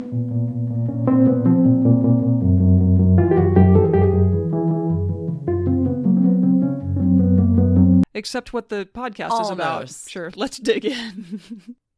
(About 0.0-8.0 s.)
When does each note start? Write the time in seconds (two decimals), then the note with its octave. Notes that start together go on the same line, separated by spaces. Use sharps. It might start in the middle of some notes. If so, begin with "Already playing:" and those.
Already playing: B3
0.12 A#2
0.31 A#2
0.51 A#2
0.70 A#2
0.89 A#2 C#4
1.07 A#2 C4
1.27 A#2 B3
1.46 F3 C4
1.65 A#2
1.85 A#2
2.04 A#2
2.22 A#2
2.42 F#2
2.61 F#2
2.81 F#2
2.99 F#2
3.18 E3 F4
3.31 G4
3.37 F#2 F#4
3.56 F#2 G4
3.75 E3 A4
3.84 G#4
3.94 F#2 G4
4.01 G#4
4.13 F#2
4.33 E3
4.53 E3
4.71 E3
4.90 F#2
5.09 E3
5.28 C#3
5.47 F#2 F4
5.67 C#3 C4
5.86 C#3 B3
6.05 F#3 A#3
6.17 C4
6.24 F#3 B3
6.43 C#3 C4
6.62 C#3 C#4
6.81 F#2
6.96 C#4
7.00 F#3 C4
7.19 F#2 B3
7.39 F#2 A#3
7.58 F#2 B3
7.77 F#3 C4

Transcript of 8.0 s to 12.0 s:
except what the podcast is about. Sure, let's dig in.